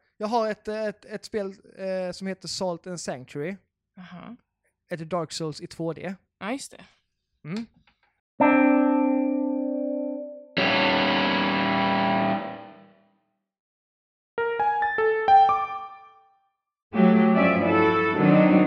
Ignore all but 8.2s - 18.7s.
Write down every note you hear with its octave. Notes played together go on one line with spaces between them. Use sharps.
C4 D4
G3 C#4
A#4
G#5
A6
A4
G5
D6
F#3 A3 G4
G2 F3 C#4 D5 E5
E4 F#4 A4
D#3 F#3 C4 D4 D#4